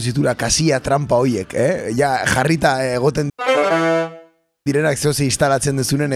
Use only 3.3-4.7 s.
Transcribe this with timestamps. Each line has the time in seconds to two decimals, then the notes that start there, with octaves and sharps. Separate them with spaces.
3.39 B3
3.47 C4
3.55 D3
3.62 G3
3.70 E3